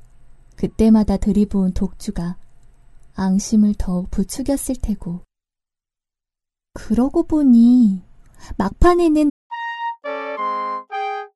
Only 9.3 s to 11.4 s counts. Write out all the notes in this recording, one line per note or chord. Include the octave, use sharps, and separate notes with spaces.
A#5
C#4 A4 D5
G#3 C4 C6
G#4 G5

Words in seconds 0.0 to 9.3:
그때마다 들이부은 독주가 앙심을 더욱 부추겼을 테고. 그러고 보니 막판에는